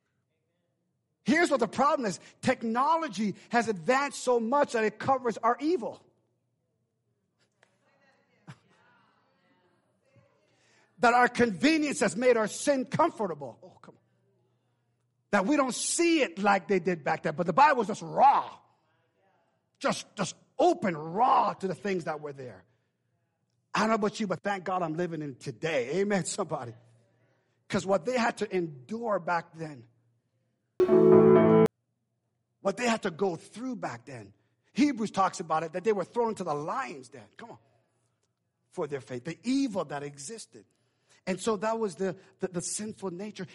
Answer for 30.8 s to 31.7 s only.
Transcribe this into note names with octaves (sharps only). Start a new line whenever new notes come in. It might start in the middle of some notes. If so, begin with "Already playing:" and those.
Already playing: F#4
E3 A3
A2
E3 A3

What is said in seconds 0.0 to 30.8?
Here's what the problem is. Technology has advanced so much that it covers our evil. that our convenience has made our sin comfortable. Oh, come on. That we don't see it like they did back then, but the Bible was just raw. Just, just open, raw to the things that were there. I don't know about you, but thank God I'm living in today. Amen, somebody. Because what they had to endure back then